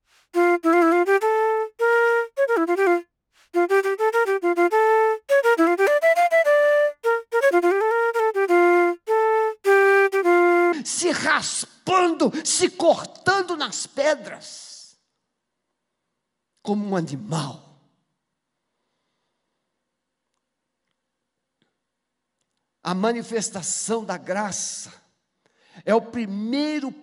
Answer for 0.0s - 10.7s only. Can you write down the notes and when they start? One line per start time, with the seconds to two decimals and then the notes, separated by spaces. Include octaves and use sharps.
0.35 F4
0.64 E4
0.73 F4
0.82 E4
0.92 F4
1.06 G4
1.22 A4
1.80 A#4
2.37 C#5
2.48 A#4
2.57 E4
2.67 F4
2.77 G4
2.87 F4
3.54 F4
3.69 G4
3.83 G4
3.99 A4
4.13 A#4
4.26 G4
4.42 F4
4.56 F4
4.71 A4
5.30 C#5
5.43 A#4
5.58 E4
5.67 F4
5.78 G4
5.87 D5
6.02 E5
6.16 F5
6.31 E5
6.45 D5
7.04 A#4
7.32 A#4
7.42 C#5
7.52 F4
7.62 F4
7.71 G4
7.81 A4
7.91 A#4
8.14 A#4
8.19 A4
8.34 G4
8.49 F4
9.08 A4
9.65 G4
10.12 G4
10.24 F4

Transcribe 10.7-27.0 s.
se raspando, se cortando nas pedras, como um animal. A manifestação da graça é o primeiro